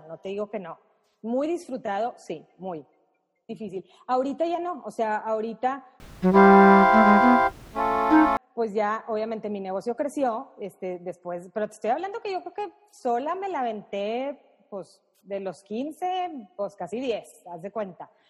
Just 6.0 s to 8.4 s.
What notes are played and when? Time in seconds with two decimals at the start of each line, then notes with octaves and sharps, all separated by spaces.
6.22 F#3
6.33 G3 E4 G4 C5 F5
6.93 A3
7.04 G#3
7.22 B3
7.75 A3 C#4 F4 A4
8.10 D#4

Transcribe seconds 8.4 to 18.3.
pues ya obviamente mi negocio creció, este, después, pero te estoy hablando que yo creo que sola me la aventé, pues de los 15, pues casi 10, haz de cuenta.